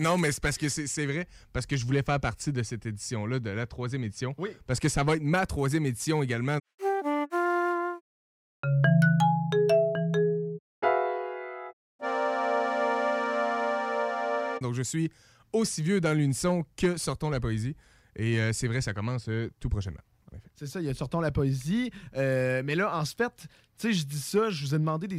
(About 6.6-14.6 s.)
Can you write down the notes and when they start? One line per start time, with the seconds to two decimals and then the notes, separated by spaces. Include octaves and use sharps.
6.81 G4
7.03 D4
7.32 F4
8.63 C#3
8.84 E3
9.02 F#6
9.20 G#5
9.52 G#4
9.69 E5
9.95 E3
10.14 G#4
10.82 F#4 G#4 B4 E5 F5
12.02 A#3 C4 A#4 D5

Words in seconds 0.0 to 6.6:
Non, mais c'est parce que c'est vrai, parce que je voulais faire partie de cette édition-là, de la troisième édition. Oui. Parce que ça va être ma troisième édition également.